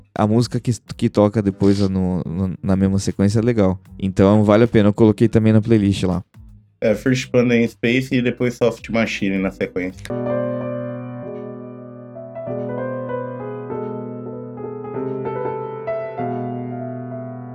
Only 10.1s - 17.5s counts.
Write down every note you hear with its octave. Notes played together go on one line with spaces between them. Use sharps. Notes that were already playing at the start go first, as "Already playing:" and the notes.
Already playing: B2 G#3 D5
D5
C5
D5
B2 G#3
E5
E5
B2 G#3 D5
B4
C5
B4
G#4
B2 G#3 A4
A4
B4
G#4
A4
G#4
C3 G#3 A4
A4
B4
A4
E5
B2 G#3 F5
F5
E5
E5